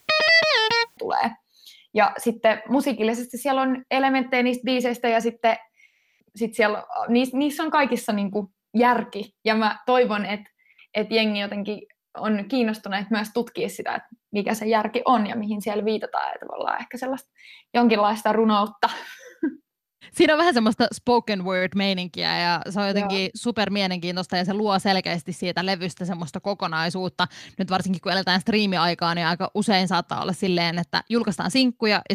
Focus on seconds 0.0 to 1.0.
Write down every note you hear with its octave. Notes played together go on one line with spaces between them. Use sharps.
D#5
D#5
E5
D#5
A4
A#4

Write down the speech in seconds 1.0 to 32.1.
tulee. Ja sitten musiikillisesti siellä on elementtejä niistä biiseistä ja sitten sit siellä, niissä, niissä on kaikissa niin kuin järki. Ja mä toivon, että, että jengi jotenkin on kiinnostuneet myös tutkia sitä, että mikä se järki on ja mihin siellä viitataan. Että tavallaan ehkä sellaista jonkinlaista runoutta Siinä on vähän semmoista spoken word-meininkiä ja se on jotenkin super mielenkiintoista ja se luo selkeästi siitä levystä semmoista kokonaisuutta. Nyt varsinkin kun eletään striimiaikaa, niin aika usein saattaa olla silleen, että julkaistaan sinkkuja ja